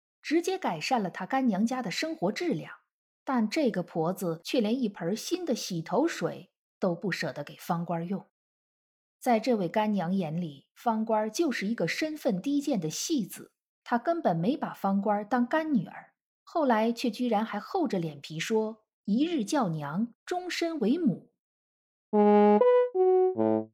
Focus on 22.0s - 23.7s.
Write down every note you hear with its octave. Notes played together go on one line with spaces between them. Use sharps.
G#3
B4
F#4
A2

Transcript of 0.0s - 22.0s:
直接改善了他干娘家的生活质量。但这个婆子却连一盆新的洗头水都不舍得给方官用。在这位干娘眼里，方官就是一个身份低贱的戏子，她根本没把方官当干女儿。后来却居然还厚着脸皮说：“一日叫娘，终身为母。”